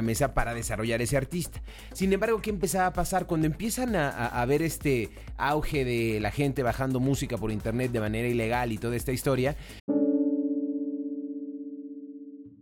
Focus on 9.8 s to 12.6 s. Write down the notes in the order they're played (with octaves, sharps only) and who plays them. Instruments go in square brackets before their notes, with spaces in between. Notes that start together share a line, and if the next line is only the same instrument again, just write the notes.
[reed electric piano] G#3 C#4 D4 A4